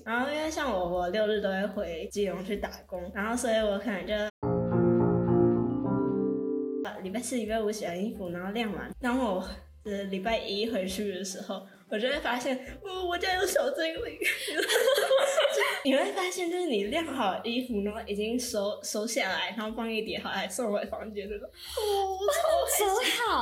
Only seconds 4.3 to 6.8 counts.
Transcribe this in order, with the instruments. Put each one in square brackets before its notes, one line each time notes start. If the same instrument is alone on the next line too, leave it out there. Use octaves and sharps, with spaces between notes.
[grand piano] A#1 [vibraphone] C5
[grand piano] A#2 F3 [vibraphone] F4
[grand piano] A#1
[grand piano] A#2 F3 [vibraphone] D4
[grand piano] C2 [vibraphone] C4
[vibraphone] D4
[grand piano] C3 G3 [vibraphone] G4
[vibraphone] A4
A4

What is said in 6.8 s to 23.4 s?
礼拜四、礼拜五洗完衣服，然后晾完，当我呃礼拜一回去的时候，我就会发现，哦，我家有小精灵。你会发现， 就是你晾好衣服，然后已经收收下来，然后放一叠好，还送回房间那种，哦，超开心。